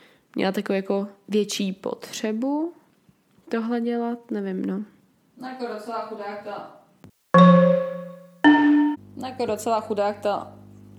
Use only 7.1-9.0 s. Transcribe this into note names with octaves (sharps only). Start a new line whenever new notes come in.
F3 C#5
D4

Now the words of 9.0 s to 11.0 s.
Jako docela chudák ta.